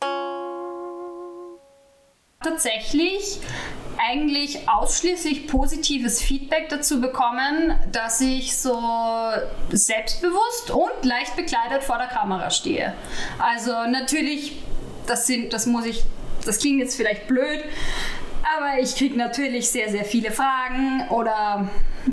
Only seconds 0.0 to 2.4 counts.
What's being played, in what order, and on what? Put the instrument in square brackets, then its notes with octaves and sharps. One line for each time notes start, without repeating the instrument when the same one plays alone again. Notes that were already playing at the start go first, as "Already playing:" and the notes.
[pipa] C#4 [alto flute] F4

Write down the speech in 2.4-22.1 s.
tatsächlich eigentlich ausschließlich positives Feedback dazu bekommen, dass ich so selbstbewusst und leicht bekleidet vor der Kamera stehe. Also natürlich, das sind, das muss ich, das klingt jetzt vielleicht blöd, aber ich kriege natürlich sehr, sehr viele Fragen oder